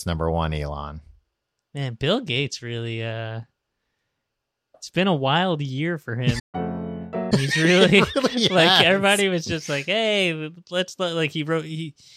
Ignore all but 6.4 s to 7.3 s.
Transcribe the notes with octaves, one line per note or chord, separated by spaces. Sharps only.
F2 C#3 F3 A3 F#5
F#3 A#3 E5